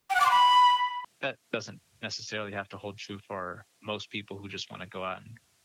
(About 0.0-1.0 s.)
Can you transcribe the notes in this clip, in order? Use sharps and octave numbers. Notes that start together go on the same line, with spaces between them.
G5
F#5
D6
C6
B5